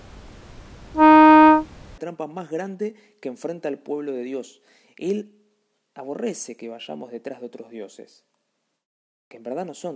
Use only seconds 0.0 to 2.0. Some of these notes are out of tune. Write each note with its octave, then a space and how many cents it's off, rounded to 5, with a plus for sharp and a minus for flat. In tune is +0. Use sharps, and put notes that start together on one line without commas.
D#4 -5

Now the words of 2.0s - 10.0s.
trampa más grande que enfrenta al pueblo de Dios. Él aborrece que vayamos detrás de otros dioses, que en verdad no son